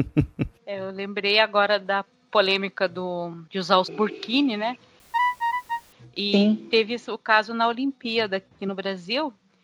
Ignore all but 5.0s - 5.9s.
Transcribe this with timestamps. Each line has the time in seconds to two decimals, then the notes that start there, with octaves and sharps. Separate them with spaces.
5.14 A#5
5.19 B5
5.41 A#5
5.52 B5
5.70 A#5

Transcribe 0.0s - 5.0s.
É, eu lembrei agora da polêmica do, de usar os burkini, né?